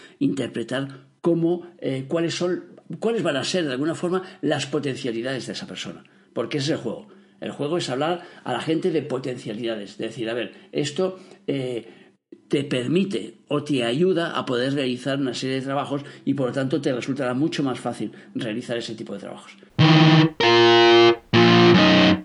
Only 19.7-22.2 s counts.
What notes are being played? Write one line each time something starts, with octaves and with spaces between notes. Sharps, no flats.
D#3 E3
F4 A#4
A#2 F3
F#2 D#4